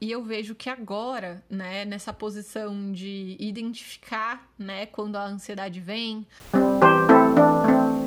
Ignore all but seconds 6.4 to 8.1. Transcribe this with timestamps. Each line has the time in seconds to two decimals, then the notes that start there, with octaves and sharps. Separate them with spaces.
6.54 G3 C4
6.82 E3 G4 C5
7.09 A3 C4 E4 A4
7.37 E3 D4
7.64 A3 C4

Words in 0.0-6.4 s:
E eu vejo que agora, né, nessa posição de identificar, né, quando a ansiedade vem,